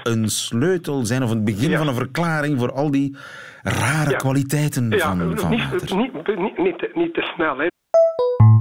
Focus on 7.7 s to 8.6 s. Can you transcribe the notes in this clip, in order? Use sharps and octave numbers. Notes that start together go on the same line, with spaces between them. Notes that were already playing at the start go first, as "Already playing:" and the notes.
E5
B4
A2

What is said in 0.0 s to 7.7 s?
een sleutel zijn of het begin van een verklaring voor al die rare Ja. kwaliteiten Ja, van, van niet, water? niet, niet, niet, te- niet te snel, hè.